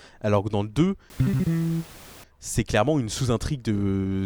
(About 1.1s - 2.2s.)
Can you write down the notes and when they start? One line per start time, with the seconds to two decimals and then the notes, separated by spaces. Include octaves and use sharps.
1.20 C3
1.26 G3
1.33 C3
1.40 F#3
1.46 E3